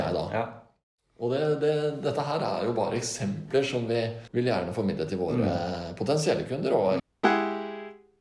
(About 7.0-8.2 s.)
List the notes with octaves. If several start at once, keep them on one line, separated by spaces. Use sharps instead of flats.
G#3 E4 G4 G#4 F#5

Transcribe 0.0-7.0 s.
jeg da. Ja. Og det, det, dette her er jo bare eksempler som vi vil gjerne formidle til våre mm. potensielle kunder og mm.